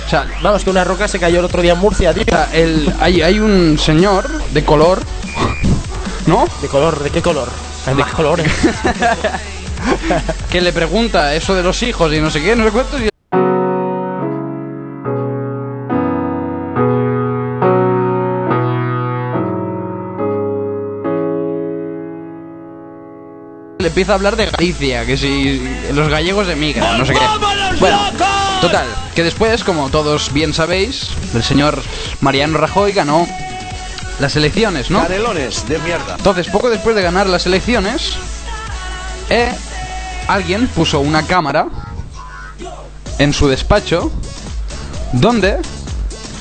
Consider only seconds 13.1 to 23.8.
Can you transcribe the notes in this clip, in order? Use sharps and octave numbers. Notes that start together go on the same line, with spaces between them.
C#3 F#3 B3 F#4
C#3 G#3 E4
B2 G#3 C#4 G#4
F#2 E3 B3
B2 B3 G#4
B2 F#3 C#4 F#4
B2 B3 E4
G#2 F#3 E4
G#2 G#3 C#4 G#4
E3 C#4 G#4